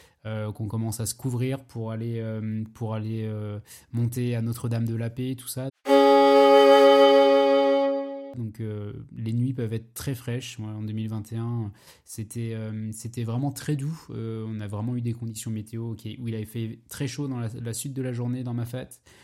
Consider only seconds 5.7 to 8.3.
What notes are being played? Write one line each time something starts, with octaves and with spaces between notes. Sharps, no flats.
C#4 G#4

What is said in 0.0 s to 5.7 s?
Euh, qu'on commence à se couvrir pour aller euh, pour aller euh, monter à Notre-Dame de la Paix, tout ça.